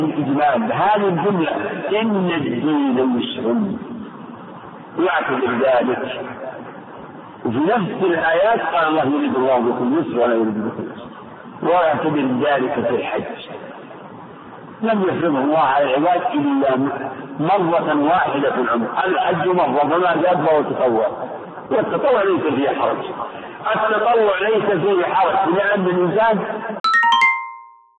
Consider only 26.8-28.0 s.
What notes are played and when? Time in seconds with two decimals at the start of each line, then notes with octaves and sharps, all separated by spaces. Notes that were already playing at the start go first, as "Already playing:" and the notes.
26.84 E6
26.94 A#6
27.03 A#5
27.12 C6
27.21 C7